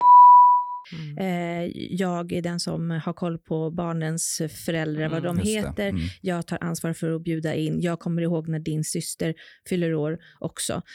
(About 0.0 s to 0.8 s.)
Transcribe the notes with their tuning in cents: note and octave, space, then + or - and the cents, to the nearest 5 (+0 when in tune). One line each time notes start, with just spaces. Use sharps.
B5 -5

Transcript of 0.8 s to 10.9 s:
Mm. Eh, jag är den som har koll på barnens föräldrar, vad Mm, de Just det. heter. Mm. Jag tar ansvar för att bjuda in. Jag kommer ihåg när din syster fyller år också.